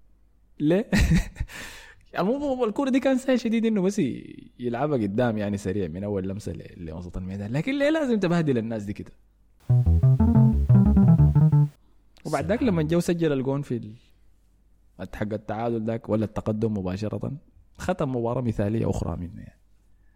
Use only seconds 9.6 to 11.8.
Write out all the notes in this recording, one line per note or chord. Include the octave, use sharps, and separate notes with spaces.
B2
E2
C3
E2 A3
A#3
C3 A3
C#2
B2
G3
C#2 G#3
G3
B2
E3
D2 D3
D3
D#3
D3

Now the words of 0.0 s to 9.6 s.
ليه؟ الموضوع الكورة دي كان سهل شديد إنه بس يلعبها قدام يعني سريع من أول لمسة لوسط الميدان. لكن ليه لازم تبهدل الناس دي كده؟